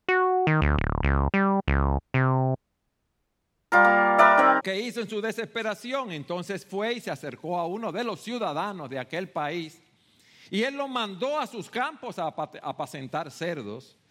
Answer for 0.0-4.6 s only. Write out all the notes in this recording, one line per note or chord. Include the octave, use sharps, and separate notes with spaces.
F#4
D#3
D2
D1
C#2
G3
C#2
C3
G3 F4 A#4
A#3
A#4 B4 D5 E5
D#3 C4